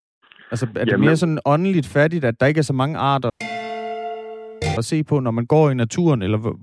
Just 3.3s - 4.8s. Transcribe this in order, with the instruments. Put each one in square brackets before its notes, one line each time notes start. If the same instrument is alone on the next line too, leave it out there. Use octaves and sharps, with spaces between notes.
[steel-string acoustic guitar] A3 [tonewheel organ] F5
[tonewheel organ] F2 D#3 F5 [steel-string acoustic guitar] D3 A3 G4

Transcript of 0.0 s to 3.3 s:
Altså, er det Jamen, mere sådan åndeligt fattigt, at der ikke er så mange arter